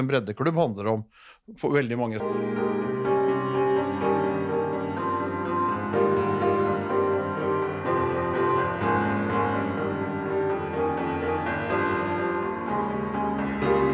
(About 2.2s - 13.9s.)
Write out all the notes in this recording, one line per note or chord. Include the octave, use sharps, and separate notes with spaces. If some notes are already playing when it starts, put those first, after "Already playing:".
Already playing: A#2 G#3 D#4 G4 A#4
A#2
G#3 D#4 G4 A#4
C3
G3 C#4
C3
G3 C#4
G2
D#3 G3 A#3 C#4
G2
D#3 G3 A#3 C#4
G2
F3 C4
G2
F3 C4
G#2
D#3 G3 A#3 F4
G#2
D#3 G3 A#3 F4
G2
D#3 G3 C4 G4
G2
D#3 G3 C4 G4
G1
F2 C3 F3 C4
G1
F2 C3 F3 C4
G#1
G#2 F3 A#3 C#4
G#1
G#2 F3 A#3 C#4
G2
D#3 G3
G2
D#3 G3
F2
D#3 A#3 C#4
F2
D#3 A#3 C#4
G#1
G2 F3
G#1
G2 F3
D#2
C#3 G#3 C#4
D#2
C#3 G#3 C#4
C#2
C#3 G3 A#3 F4